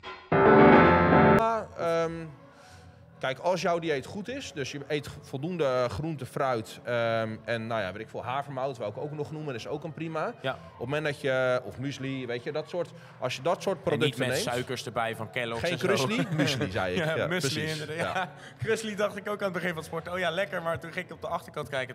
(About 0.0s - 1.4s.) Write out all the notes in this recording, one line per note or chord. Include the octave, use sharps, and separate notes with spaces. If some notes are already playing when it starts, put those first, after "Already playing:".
C2 C3
D2 D3
E2 E3
F2 F3
C3
D2 D3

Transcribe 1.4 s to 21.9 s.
nou, ehm, kijk, als jouw dieet goed is, dus je eet voldoende groente, fruit ehm, en nou ja, weet ik veel, havermout, wou ik ook nog noemen, is ook een prima. Ja. Op het moment dat je, of muesli, weet je, dat soort, als je dat soort En niet producten met neemt. suikers erbij van Kellogg's Geen krusli, muesli zei ik. Ja, Ja, muesli inderdaad. Ja. Krusli dacht ik ook aan het begin van het sporten. Oh ja, lekker. Maar toen ging ik op de achterkant kijken.